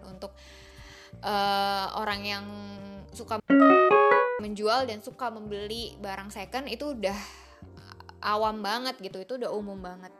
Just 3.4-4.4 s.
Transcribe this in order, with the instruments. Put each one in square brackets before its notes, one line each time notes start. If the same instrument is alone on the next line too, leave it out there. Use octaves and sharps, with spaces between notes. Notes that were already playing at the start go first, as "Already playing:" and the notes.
[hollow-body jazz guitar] C#4
[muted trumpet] D#5
[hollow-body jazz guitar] F#4
[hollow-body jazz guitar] G#4 [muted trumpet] C#5
[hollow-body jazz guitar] B4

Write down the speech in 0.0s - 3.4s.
untuk uh, orang yang suka